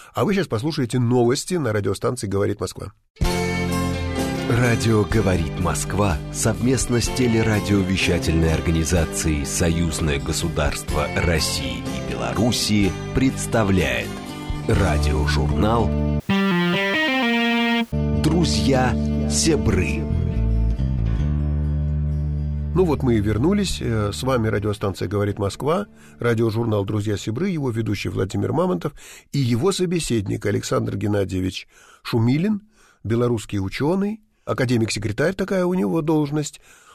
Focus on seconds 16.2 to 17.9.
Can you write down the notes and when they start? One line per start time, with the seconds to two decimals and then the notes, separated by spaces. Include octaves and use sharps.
16.30 G3
16.51 F3
16.73 G3
16.94 D#4
17.08 C4
17.22 A#3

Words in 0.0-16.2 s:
А вы сейчас послушаете новости на радиостанции «Говорит Москва». Радио «Говорит Москва» совместно с телерадиовещательной организацией «Союзное государство России и Белоруссии» представляет радиожурнал